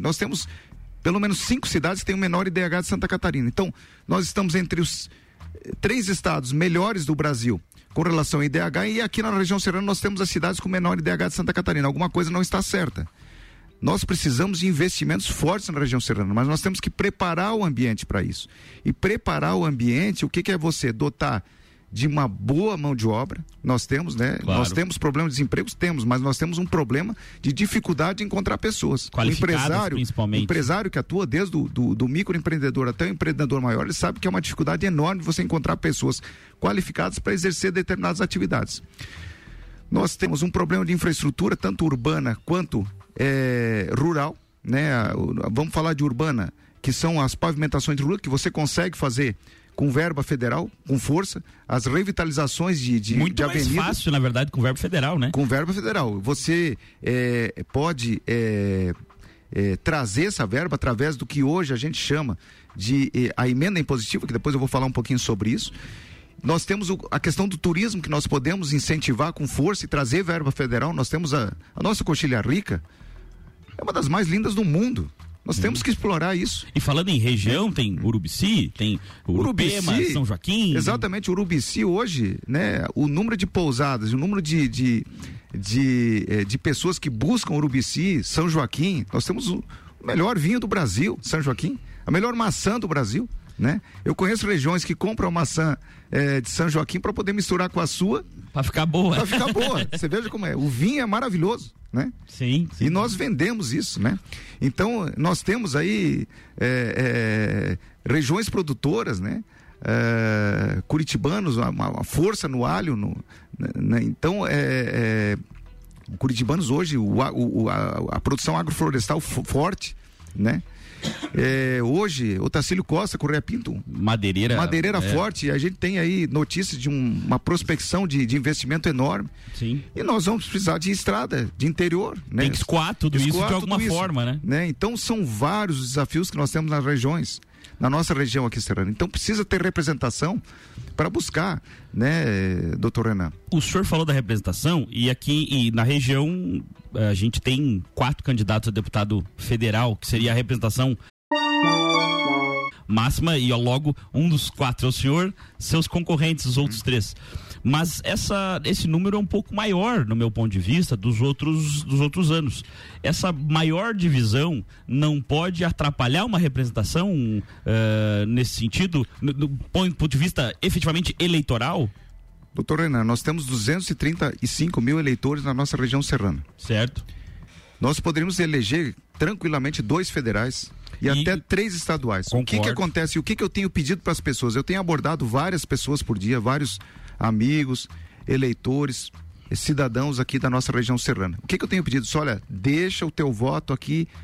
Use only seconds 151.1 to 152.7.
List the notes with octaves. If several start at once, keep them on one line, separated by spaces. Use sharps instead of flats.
D4 A#5
E3 D6
D6
D4 C#6
C#3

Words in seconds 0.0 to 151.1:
Nós temos pelo menos cinco cidades têm o menor IDH de Santa Catarina. Então, nós estamos entre os eh, três estados melhores do Brasil com relação ao IDH e aqui na região serrana nós temos as cidades com menor IDH de Santa Catarina. Alguma coisa não está certa. Nós precisamos de investimentos fortes na região serrana, mas nós temos que preparar o ambiente para isso. E preparar o ambiente, o que, que é você? Dotar de uma boa mão de obra. Nós temos, né? Claro. Nós temos problema de desemprego, temos, mas nós temos um problema de dificuldade de encontrar pessoas. O empresário, principalmente. empresário que atua desde o do, do microempreendedor até o empreendedor maior, ele sabe que é uma dificuldade enorme você encontrar pessoas qualificadas para exercer determinadas atividades. Nós temos um problema de infraestrutura, tanto urbana quanto é, rural, né? Vamos falar de urbana, que são as pavimentações de rua que você consegue fazer com verba federal, com força, as revitalizações de, de, Muito de mais fácil, na verdade, com verba federal, né? Com verba federal. Você é, pode é, é, trazer essa verba através do que hoje a gente chama de é, a emenda impositiva, que depois eu vou falar um pouquinho sobre isso. Nós temos a questão do turismo que nós podemos incentivar com força e trazer verba federal. Nós temos a, a nossa coxilha rica, é uma das mais lindas do mundo. Nós hum. temos que explorar isso. E falando em região, tem Urubici, tem Urupema, Urubici, São Joaquim. Exatamente, Urubici hoje, né, o número de pousadas, o número de, de, de, eh, de pessoas que buscam Urubici, São Joaquim, nós temos o melhor vinho do Brasil, São Joaquim, a melhor maçã do Brasil. Né? Eu conheço regiões que compram maçã é, de São Joaquim para poder misturar com a sua. Para ficar boa. Para ficar boa. Você veja como é. O vinho é maravilhoso, né? Sim, sim. E nós vendemos isso, né? Então, nós temos aí é, é, regiões produtoras, né? Curitibanos, uma, uma, força no alho. No, né? Então, é, é, curitibanos hoje, o, o, a, a produção agroflorestal forte, né? É, hoje, o Tacílio Costa, Correia Pinto. Madeireira. Madeireira é. forte. A gente tem aí notícias de um, uma prospecção de, de, investimento enorme. Sim. E nós vamos precisar de estrada, de interior. Né? Tem que escoar tudo escoar isso de alguma forma, né? né? Então são vários os desafios que nós temos nas regiões na nossa região aqui serrana. Então precisa ter representação para buscar, né, doutor Renan? O senhor falou da representação e aqui e na região eh, a gente tem quatro candidatos a deputado federal, que seria a representação